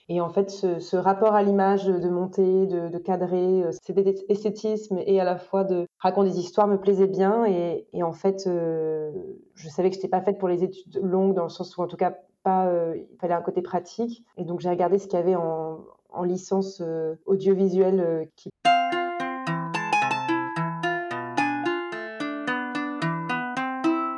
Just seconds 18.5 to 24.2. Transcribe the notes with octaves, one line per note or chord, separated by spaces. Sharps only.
C4 F5
F4
C4
E3
G#3 A5
G#5
C3
A5
E4
E3
F4
B2
D4 G#5
F4
A3
D4
B3
D4
E3
B3
C4
E4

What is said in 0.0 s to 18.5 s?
Et en fait, ce, ce rapport à l'image de monter, de, de cadrer, euh, c'était esthétisme et à la fois de raconter des histoires me plaisait bien. Et, et en fait, euh, je savais que j'étais pas faite pour les études longues dans le sens où en tout cas pas, euh, il fallait un côté pratique. Et donc j'ai regardé ce qu'il y avait en, en licence euh, audiovisuelle euh, qui